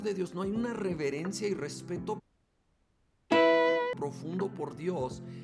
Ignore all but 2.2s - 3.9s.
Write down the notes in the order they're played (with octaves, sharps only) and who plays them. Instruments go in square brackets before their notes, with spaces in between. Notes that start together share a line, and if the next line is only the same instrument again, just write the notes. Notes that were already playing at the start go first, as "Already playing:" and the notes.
[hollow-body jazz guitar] E4 [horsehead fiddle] B4